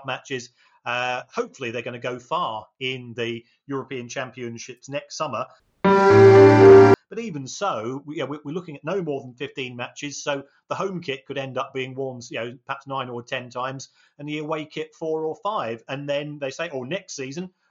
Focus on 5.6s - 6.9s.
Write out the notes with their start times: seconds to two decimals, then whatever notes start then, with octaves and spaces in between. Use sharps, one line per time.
5.84 G3 G4
6.10 A2
6.35 D4
6.61 A#3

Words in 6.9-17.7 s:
But even so, we, are looking at no more than 15 matches. So the home kit could end up being worn, you know, perhaps nine or 10 times, and the away kit four or five. And then they say, oh, next season,